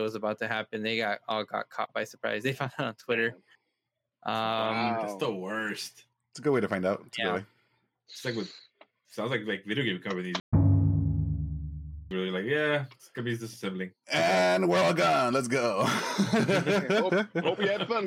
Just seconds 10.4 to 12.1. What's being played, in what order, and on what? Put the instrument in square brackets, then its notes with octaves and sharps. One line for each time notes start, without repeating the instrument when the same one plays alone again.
[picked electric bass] D2 G2 D#3 C#4